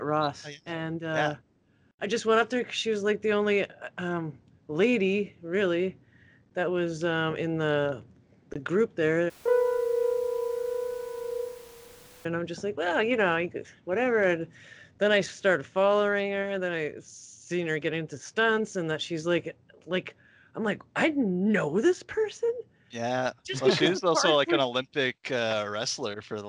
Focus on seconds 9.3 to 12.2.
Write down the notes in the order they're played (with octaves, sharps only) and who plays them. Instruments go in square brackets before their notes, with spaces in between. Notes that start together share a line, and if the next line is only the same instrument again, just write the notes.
[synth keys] A#4 B4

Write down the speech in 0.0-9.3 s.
Ross, Oh, and uh, Yeah. I just went up there because she was like the only um lady really that was um in the the group there,